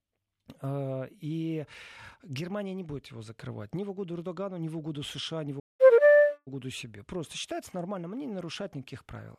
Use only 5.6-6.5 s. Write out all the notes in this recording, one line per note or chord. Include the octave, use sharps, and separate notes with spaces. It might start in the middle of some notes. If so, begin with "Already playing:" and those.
C5
A#4
D5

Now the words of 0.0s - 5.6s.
Э, и Германия не будет его закрывать ни в угоду Эрдогану, ни в угоду США, ни в